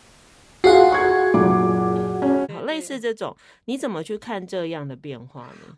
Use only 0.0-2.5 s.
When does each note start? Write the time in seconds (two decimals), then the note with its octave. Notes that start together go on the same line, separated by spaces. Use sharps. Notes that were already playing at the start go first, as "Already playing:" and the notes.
0.64 F4 F#4 G#4 F5 F#5 C7
0.92 C#6 G#6
1.34 F#1 A#2 D6
2.22 C#4